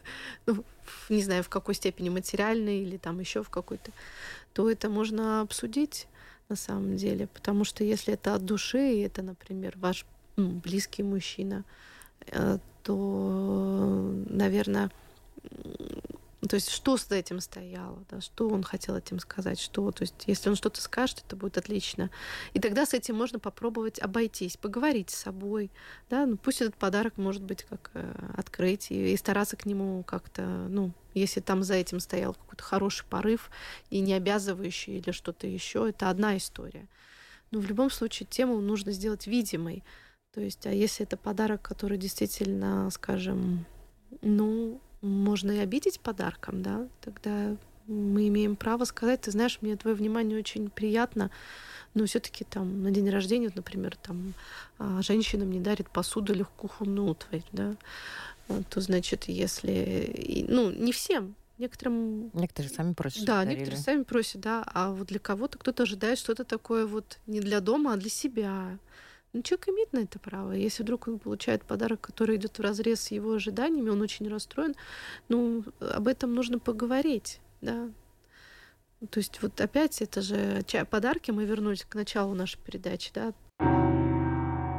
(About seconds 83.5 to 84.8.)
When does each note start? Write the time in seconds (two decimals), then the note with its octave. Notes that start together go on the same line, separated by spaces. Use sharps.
83.60 E2 C3 D#3 F#3